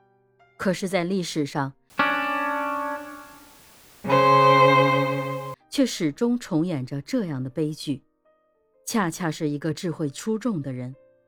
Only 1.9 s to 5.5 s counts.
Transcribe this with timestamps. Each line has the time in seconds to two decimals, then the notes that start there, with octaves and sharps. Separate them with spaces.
1.99 C#4 D4
4.06 C#3 C5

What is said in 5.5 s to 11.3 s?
却始终重演着这样的悲剧：恰恰是一个智慧出众的人，